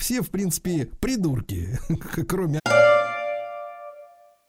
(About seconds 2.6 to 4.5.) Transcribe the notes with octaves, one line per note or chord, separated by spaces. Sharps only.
D5 F5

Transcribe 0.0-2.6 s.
все, в принципе, придурки, кроме